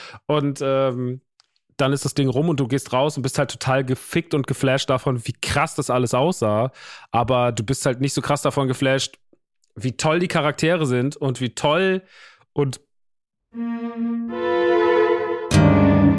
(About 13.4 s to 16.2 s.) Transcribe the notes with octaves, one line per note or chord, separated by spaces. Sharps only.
A#3
F4 A4 B4
D2 G2 D#3 G#3 C#4 D4